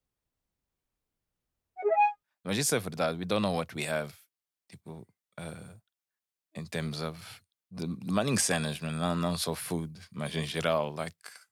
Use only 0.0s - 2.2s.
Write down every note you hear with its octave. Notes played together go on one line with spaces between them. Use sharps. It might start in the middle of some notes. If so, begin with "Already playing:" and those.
F#5
G#4
E5
G#5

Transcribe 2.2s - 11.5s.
Mas isso é verdade. We don't know what we have. Tipo, uh, in terms of the money cenas, man. Não, não só food, mas em geral, like,